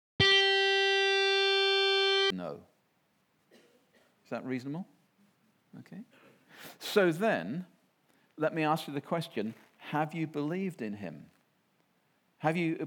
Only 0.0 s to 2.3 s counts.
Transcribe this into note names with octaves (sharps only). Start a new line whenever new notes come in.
G4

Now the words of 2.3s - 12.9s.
no. Is that reasonable? Okay. So then, let me ask you the question Have you believed in him? Have you